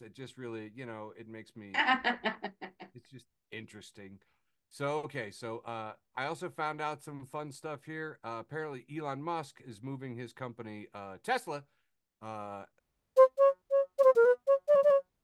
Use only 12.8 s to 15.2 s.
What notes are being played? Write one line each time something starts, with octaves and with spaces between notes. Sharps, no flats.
C5
C#5
C#5
C#5
C5
A#4
B4
C#5
D5
C#5
D5
C#5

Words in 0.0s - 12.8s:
It just really, you know, it makes me. it's just interesting. So okay, so uh, I also found out some fun stuff here. Uh, apparently, Elon Musk is moving his company uh, Tesla, uh,